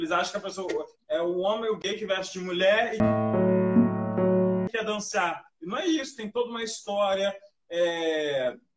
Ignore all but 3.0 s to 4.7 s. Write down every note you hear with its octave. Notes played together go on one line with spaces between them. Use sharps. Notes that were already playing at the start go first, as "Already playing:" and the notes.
Already playing: A2 D#5
F#3
A2
F#3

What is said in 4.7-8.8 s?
quer dançar. E não é isso, tem toda uma história, é,